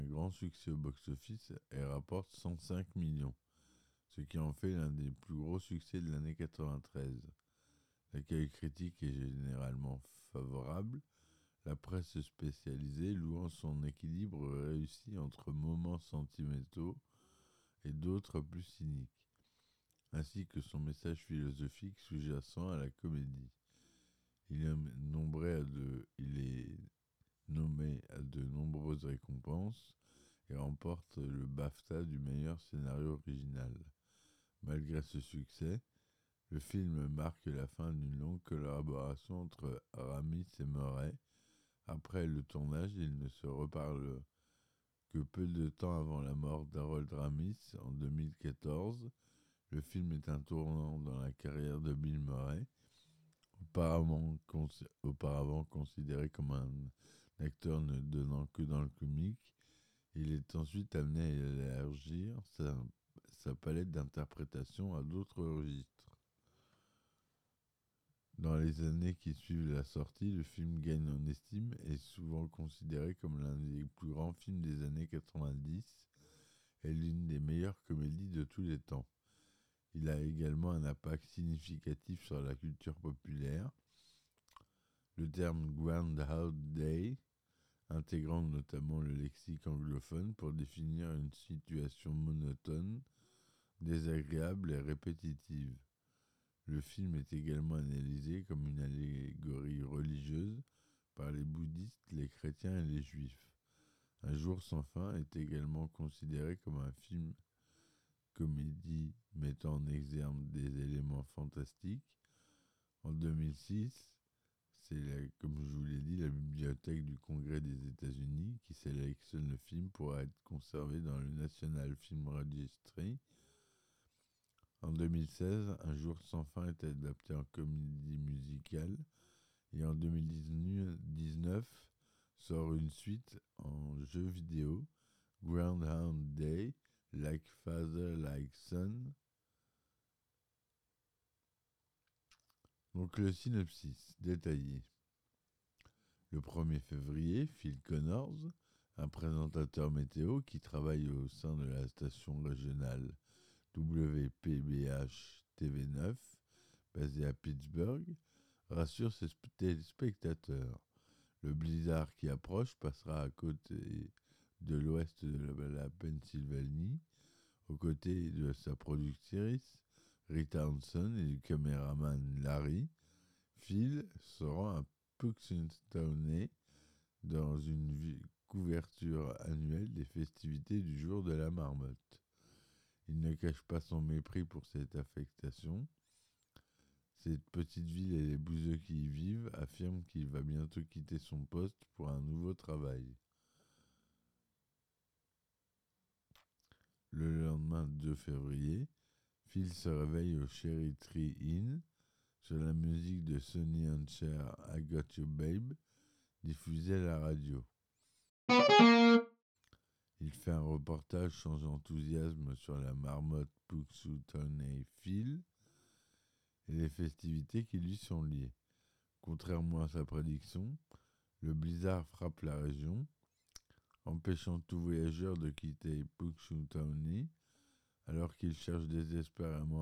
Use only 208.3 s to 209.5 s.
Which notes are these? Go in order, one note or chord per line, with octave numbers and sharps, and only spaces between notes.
B3
D5
G#4
A#3